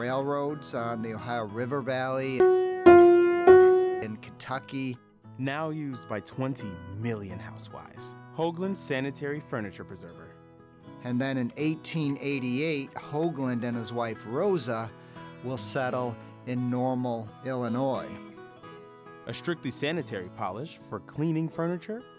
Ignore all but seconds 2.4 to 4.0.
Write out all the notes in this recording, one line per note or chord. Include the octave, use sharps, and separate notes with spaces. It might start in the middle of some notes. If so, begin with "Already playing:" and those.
Already playing: F#4
F4
F#4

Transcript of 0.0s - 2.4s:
railroads on the Ohio River Valley